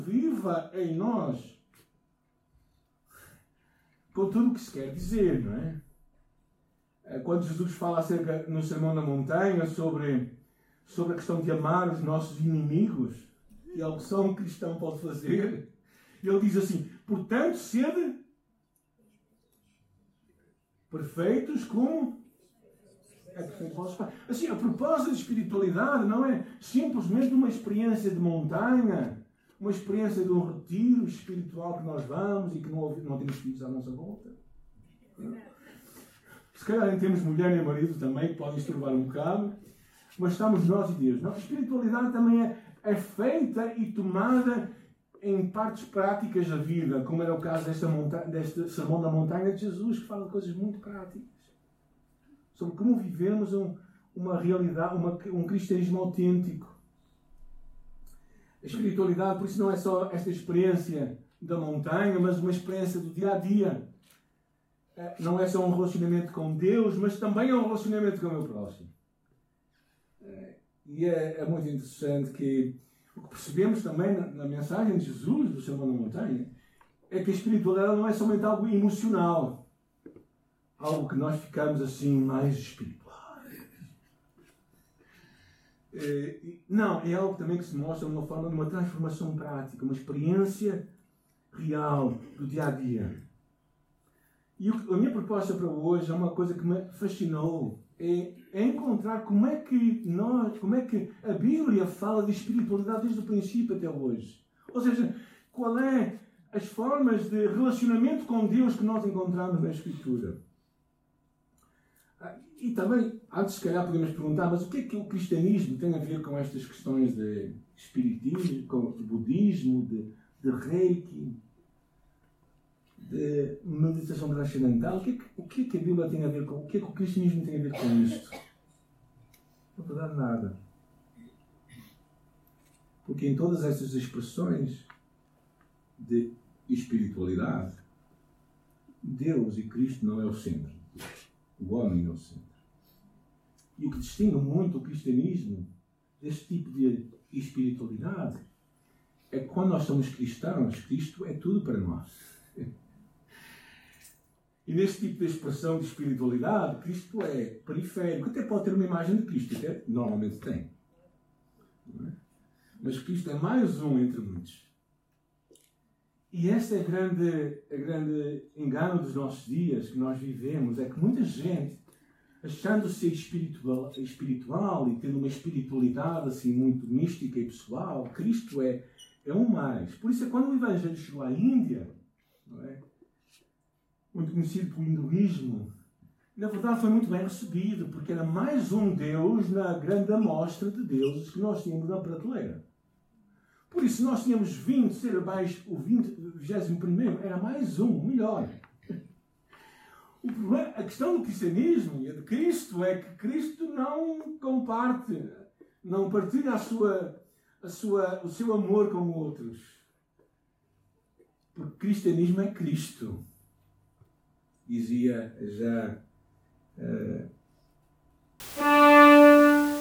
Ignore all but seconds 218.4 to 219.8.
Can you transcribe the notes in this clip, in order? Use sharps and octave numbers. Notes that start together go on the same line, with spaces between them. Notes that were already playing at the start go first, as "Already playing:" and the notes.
D4